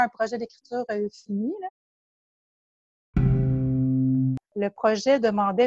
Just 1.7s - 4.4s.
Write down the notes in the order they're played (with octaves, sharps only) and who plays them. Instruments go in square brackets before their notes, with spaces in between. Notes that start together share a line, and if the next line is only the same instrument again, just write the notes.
[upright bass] C3